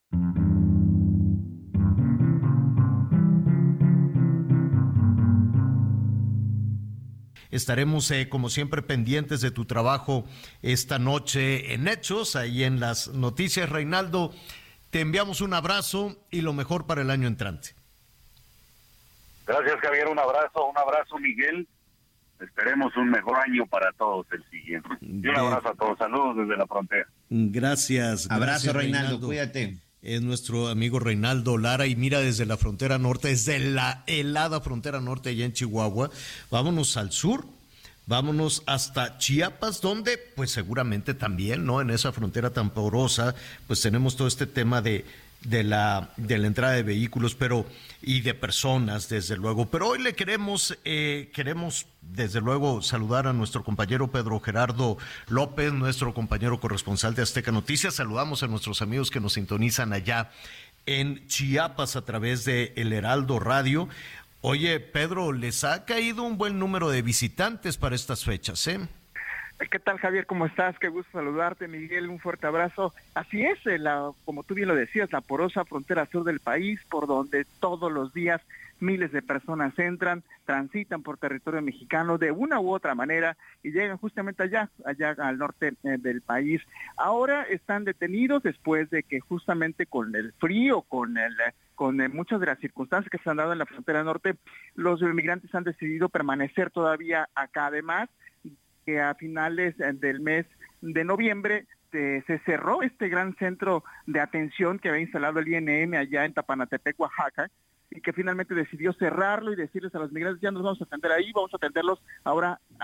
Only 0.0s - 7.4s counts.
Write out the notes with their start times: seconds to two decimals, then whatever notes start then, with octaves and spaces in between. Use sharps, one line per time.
0.13 F2
0.36 E2 G2
1.74 E2 G2
1.98 A#2 C#3
2.20 C3 E3
2.42 A#2 C#3
2.77 G#2 C3
3.11 E3 G3
3.46 C#3 F3
3.80 C#3 F3
4.14 C3 E3
4.49 C3 E3
4.73 G#2 C3
4.95 G2 A#2
5.18 G2 A#2
5.53 G#2 C3